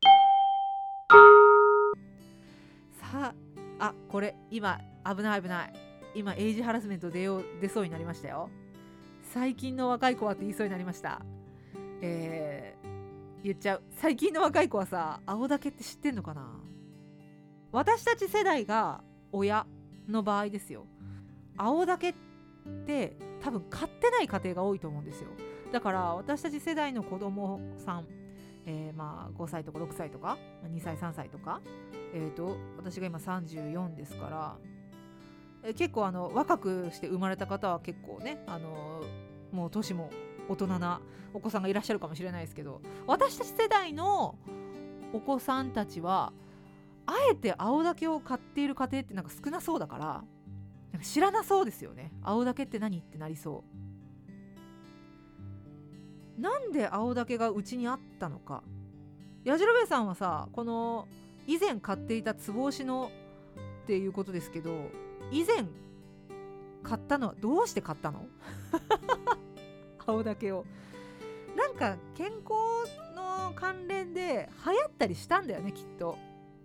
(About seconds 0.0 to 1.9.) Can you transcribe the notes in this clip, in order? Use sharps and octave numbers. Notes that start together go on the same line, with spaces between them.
G5 G7
G#4 A#5 D#6 F6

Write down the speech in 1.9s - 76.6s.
さああこれ今危ない危ない。今エイジハラスメント出よう出そうになりましたよ。最近の若い子はって言いそうになりました。えー、言っちゃう。最近の若い子はさ青竹って知ってんのかな？私たち世代が親の場合ですよ。青竹って多分買ってない家庭が多いと思うんですよ。だから私たち世代の子供さん、えー、まあ5歳とか6歳とか2歳3歳とか えーと、私が今34ですから、え結構あの若くして生まれた方は結構ねあのもう年も大人なお子さんがいらっしゃるかもしれないですけど私たち世代のお子さんたちはあえて青竹を買っている家庭ってなんか少なそうだからなんか知らなそうですよね。青竹って何ってなりそう。なんで青竹がうちにあったのか。やじろべさんはさこの以前買っていたつぼ押しのっていうことですけど以前買ったのはどうして買ったの？顔だけを。なんか健康の関連で流行ったりしたんだよねきっと。